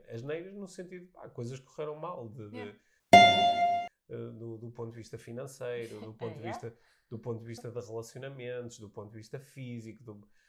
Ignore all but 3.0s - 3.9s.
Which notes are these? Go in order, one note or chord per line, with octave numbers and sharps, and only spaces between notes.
F5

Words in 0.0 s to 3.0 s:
Asneiras no sentido, pá, coisas correram mal, de, de- Yeah.